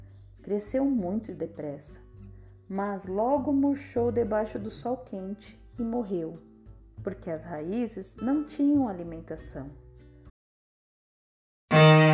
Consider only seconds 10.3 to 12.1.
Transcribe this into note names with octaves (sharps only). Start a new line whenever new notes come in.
D#3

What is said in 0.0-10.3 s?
Cresceu muito depressa, mas logo murchou debaixo do sol quente e morreu porque as raízes não tinham alimentação.